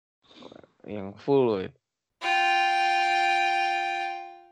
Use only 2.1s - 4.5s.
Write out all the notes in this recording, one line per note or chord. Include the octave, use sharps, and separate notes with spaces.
F4 G5